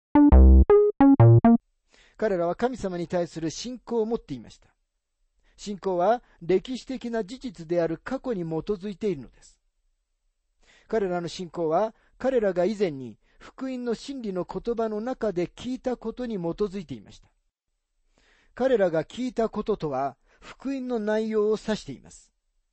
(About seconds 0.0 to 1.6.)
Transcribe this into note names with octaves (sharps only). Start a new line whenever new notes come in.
D4
C2
G#4
C#4
A#2
A#3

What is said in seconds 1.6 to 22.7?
彼らは神様に対する信仰を持っていました。信仰は歴史的な事実である過去に基づいているのです。彼らの信仰は彼らが以前に福音の真理の言葉の中で聞いたことに基づいていました。彼らが聞いたこととは、福音の内容を指しています。